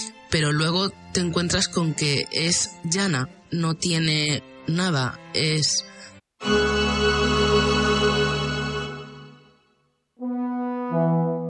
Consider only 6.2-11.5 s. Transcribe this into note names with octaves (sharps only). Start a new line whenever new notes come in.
D2 G#3 B3 C#6 E6 F#6
B3
E3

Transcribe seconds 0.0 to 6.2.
pero luego te encuentras con que es llana, no tiene nada, es